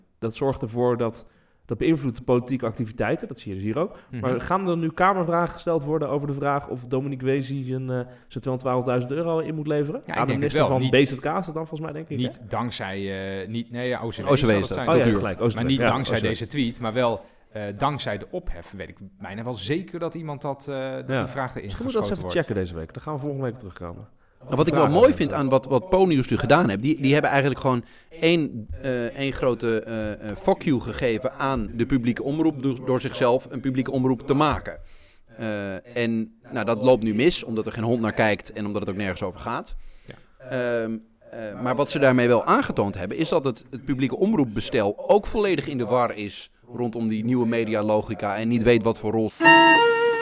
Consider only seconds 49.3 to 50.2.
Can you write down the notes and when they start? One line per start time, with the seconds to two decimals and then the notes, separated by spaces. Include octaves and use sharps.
49.41 E4 A#5
49.79 A#4